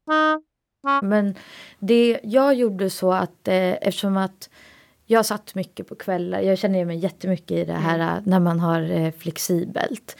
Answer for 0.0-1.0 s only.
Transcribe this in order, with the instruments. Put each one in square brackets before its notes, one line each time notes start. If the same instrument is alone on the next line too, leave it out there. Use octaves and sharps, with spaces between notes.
[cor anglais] D#4
C#4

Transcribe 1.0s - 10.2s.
Men det jag gjorde så att eh, eftersom att jag satt mycket på kvällar. Jag känner mig jättemycket i det här mm. när man har eh, flexibelt.